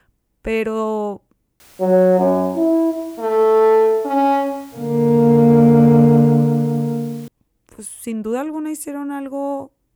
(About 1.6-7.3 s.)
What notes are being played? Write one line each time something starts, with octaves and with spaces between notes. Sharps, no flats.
F#3
F#2
E4
A3
C#4
D3 A#3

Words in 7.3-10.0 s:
pues sin duda alguna hicieron algo,